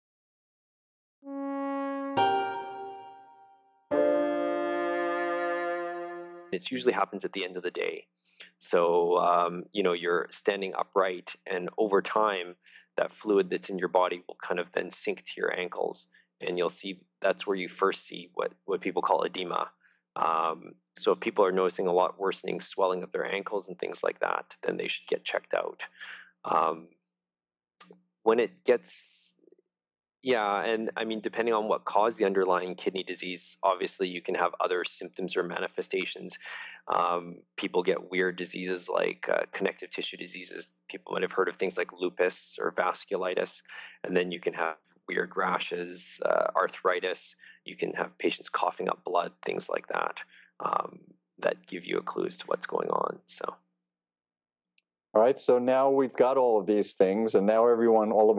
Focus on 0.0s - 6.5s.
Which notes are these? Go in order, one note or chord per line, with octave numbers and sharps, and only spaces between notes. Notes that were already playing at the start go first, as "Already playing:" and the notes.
C#4
G4 A#4 G5
F3 D4 A4 C5